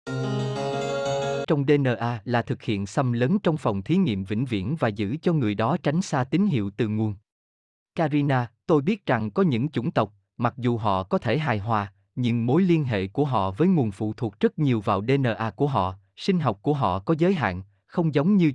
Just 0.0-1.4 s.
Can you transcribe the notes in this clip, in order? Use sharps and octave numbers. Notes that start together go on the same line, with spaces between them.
C3 A#4
G#3
D#4
C#3 G#4
A#3
F5
C#4
C#3 F#5
A#3 G#5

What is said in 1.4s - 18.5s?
trong DNA là thực hiện xâm lấn trong phòng thí nghiệm vĩnh viễn và giữ cho người đó tránh xa tín hiệu từ nguồn. Karina, tôi biết rằng có những chủng tộc, mặc dù họ có thể hài hòa, nhưng mối liên hệ của họ với nguồn phụ thuộc rất nhiều vào DNA của họ, sinh học của họ có giới hạn, không giống như